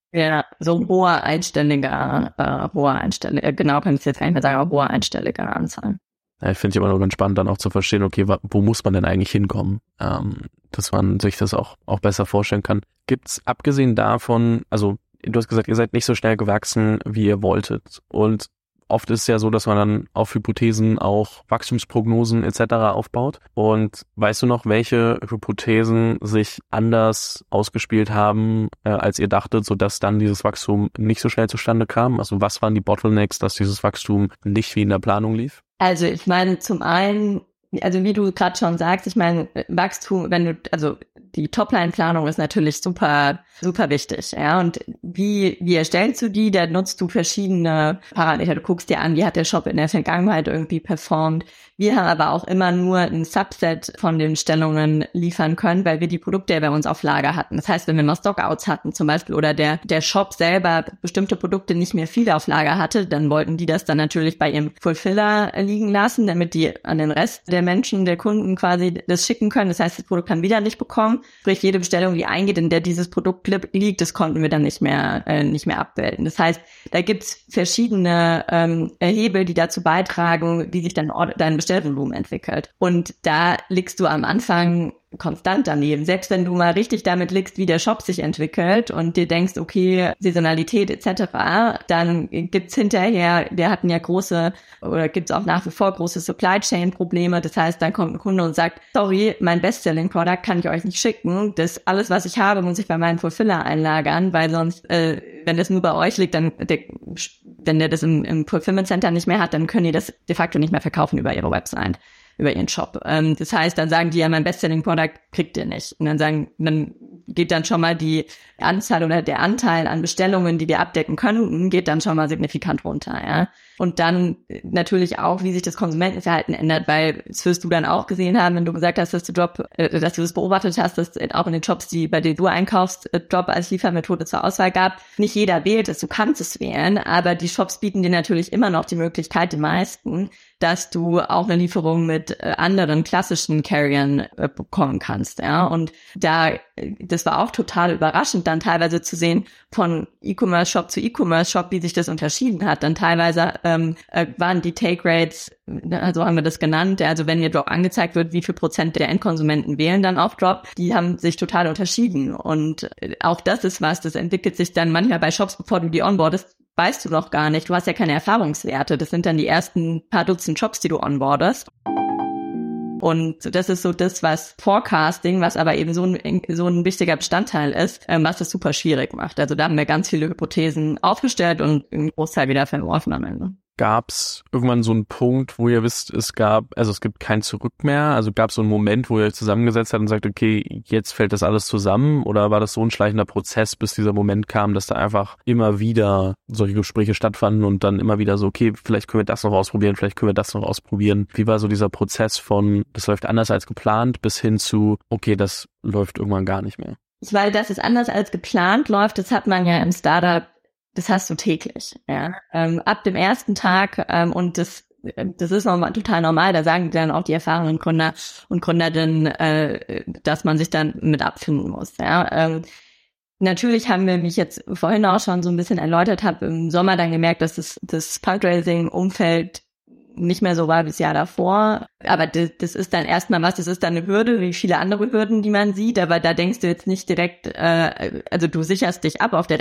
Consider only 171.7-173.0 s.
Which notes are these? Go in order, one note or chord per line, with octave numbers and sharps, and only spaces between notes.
G#3 C#4 E4 G#4 G5
G5
G#5
G5
F3 A#3 D#4 F#4